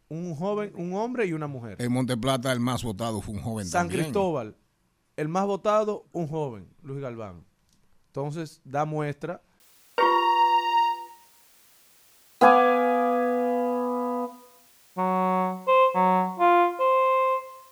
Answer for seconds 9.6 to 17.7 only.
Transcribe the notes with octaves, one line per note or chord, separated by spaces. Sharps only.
F4 G4 B4 A#5
B3 F5 G#5 D6
F#3
C5
F#3
F4
C5